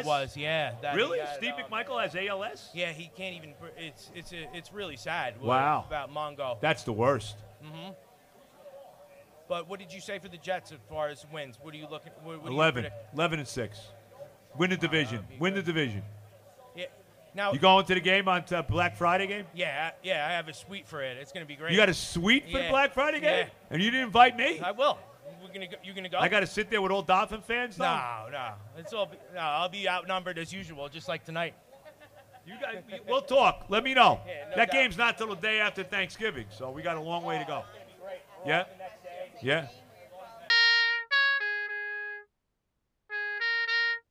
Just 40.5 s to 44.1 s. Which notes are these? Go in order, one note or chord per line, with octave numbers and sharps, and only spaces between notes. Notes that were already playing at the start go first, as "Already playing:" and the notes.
Already playing: A#4
C#5
G#4
G#4
G#4
A#4
A#4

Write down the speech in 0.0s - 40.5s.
it was. Yeah. that he Really? had, Steve um, McMichael has ALS? Yeah, he can't even. br- It's it's it's really sad. what- Wow. About Mongo. That's the worst. hmm But what did you say for the Jets as far as wins? What are you looking? What, what do you 11. predict? 11 and 6. Win the division. Win the division. Yeah. Now You going to the game on uh, Black Friday game? Yeah, I- yeah. I have a suite for it. It's gonna be great. You got a suite for the Yeah. Black Friday game? Yeah. And you didn't invite me? I will. We're gonna go, you gonna go? I got to sit there with all Dolphin fans? though? No, no. It's all. No, I'll be outnumbered as usual, just like tonight. You guys, we'll talk. Let me know. Yeah, no that doubt. game's not till the day after Thanksgiving, so we got a long way to go. Yeah, yeah.